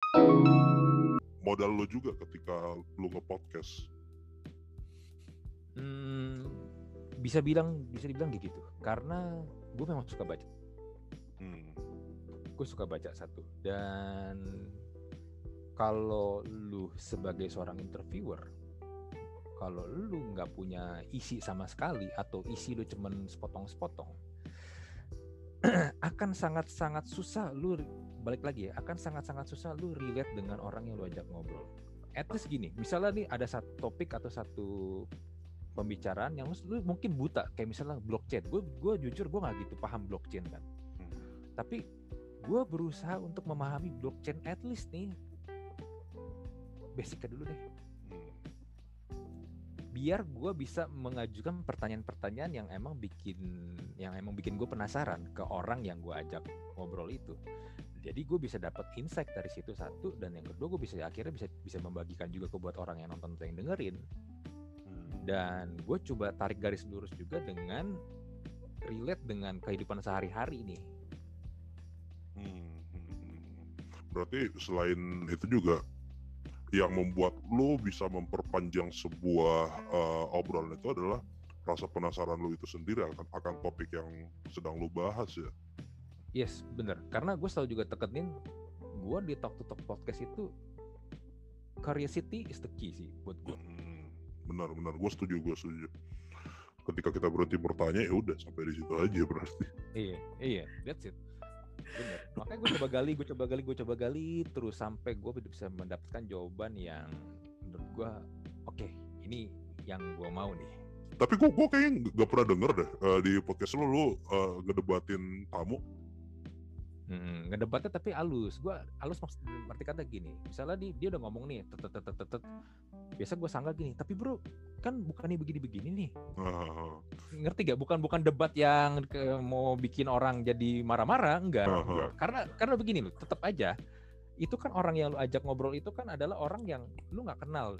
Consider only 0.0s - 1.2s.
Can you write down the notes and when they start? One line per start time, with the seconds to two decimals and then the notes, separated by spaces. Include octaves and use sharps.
0.03 D#6
0.14 C#3 E3 B3 D#4 E6
0.29 C#6
0.46 E6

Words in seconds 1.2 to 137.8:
modal lo juga ketika lo nge-podcast. Hmm, bisa bilang bisa dibilang kayak gitu karena gue memang suka baca. Hmm. Gue suka baca satu. Dan kalau lu sebagai seorang interviewer kalau lu nggak punya isi sama sekali atau isi lu cuman sepotong-sepotong akan sangat-sangat susah lu balik lagi ya akan sangat-sangat susah lu relate dengan orang yang lu ajak ngobrol. At least gini misalnya nih ada satu topik atau satu pembicaraan yang lu, lu mungkin buta kayak misalnya blockchain. Gue gue jujur gue nggak gitu paham blockchain kan. Hmm. tapi gue berusaha untuk memahami blockchain at least nih. Basicnya dulu deh. Hmm. biar gue bisa mengajukan pertanyaan-pertanyaan yang emang bikin yang emang bikin gue penasaran ke orang yang gue ajak ngobrol itu. Jadi gue bisa dapat insight dari situ satu dan yang kedua gue bisa akhirnya bisa bisa membagikan juga ke buat orang yang nonton atau yang dengerin. Hmm. dan gue coba tarik garis lurus juga dengan relate dengan kehidupan sehari-hari nih Berarti selain itu juga yang membuat lo bisa memperpanjang sebuah uh, obrolan itu adalah rasa penasaran lo itu sendiri akan akan topik yang sedang lo bahas ya. yes bener karena gue selalu juga tekenin gue di talk to talk podcast itu curiosity is the key sih buat gue Hmm, Benar-benar, gue setuju, gue setuju. Ketika kita berhenti bertanya ya udah sampai di situ aja berarti. Iya, iya, that's it. Bener. Makanya gue coba gali, gue coba gali, gue coba gali terus sampai gue bisa mendapatkan jawaban yang menurut gue oke, ini yang gue mau nih. Tapi gue kayaknya gak pernah denger deh uh, di podcast lo lo uh, ngedebatin tamu. Hmm, ngedebatnya tapi halus. Gue halus maksud arti kata gini. Misalnya dia, dia udah ngomong nih, tet, tet, tet, tet, tet. biasa gue sangka gini. Tapi bro, kan bukannya begini-begini nih. Ah, Ngerti gak? Bukan bukan debat yang ke- mau bikin orang jadi marah-marah, enggak. Aha. enggak. Karena karena begini loh, tetap aja itu kan orang yang lu ajak ngobrol itu kan adalah orang yang lu nggak kenal